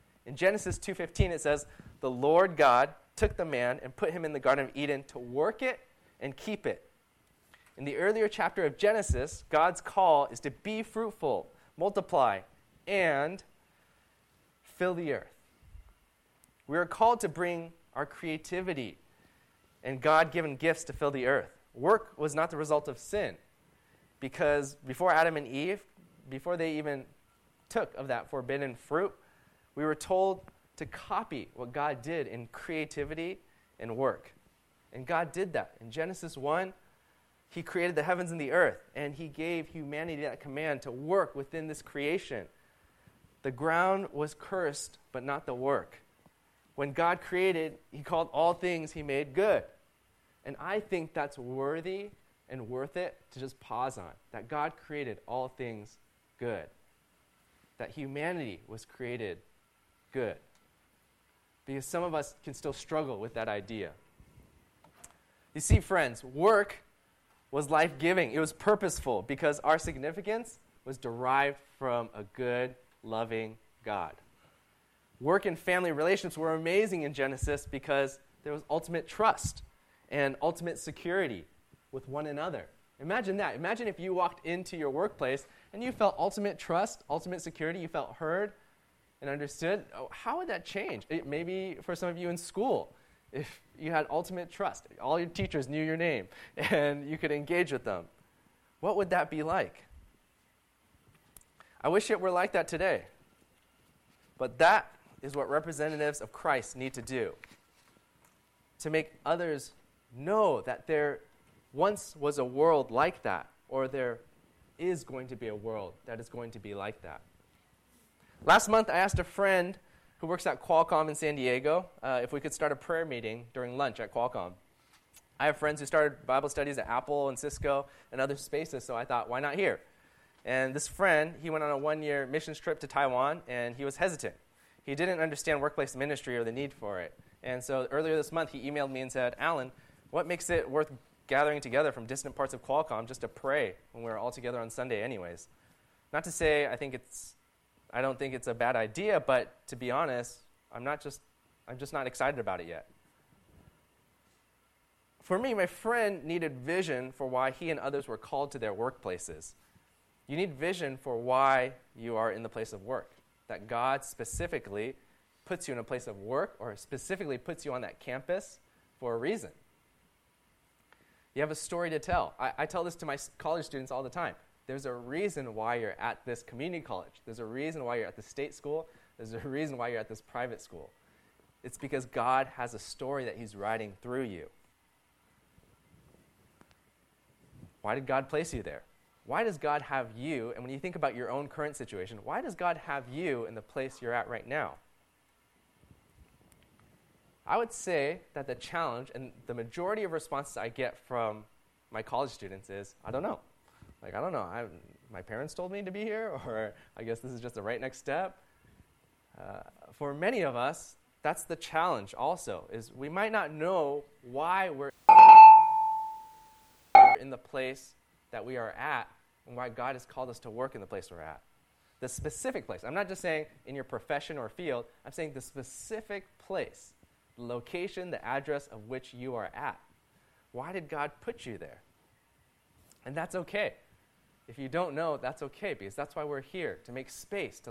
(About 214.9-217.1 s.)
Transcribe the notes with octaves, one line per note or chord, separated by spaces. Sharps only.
A5
A#5
A5
G5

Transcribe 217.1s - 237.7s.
in the place that we are at and why God has called us to work in the place we're at. The specific place. I'm not just saying in your profession or field, I'm saying the specific place, the location, the address of which you are at. Why did God put you there? And that's okay. If you don't know, that's okay because that's why we're here to make space, to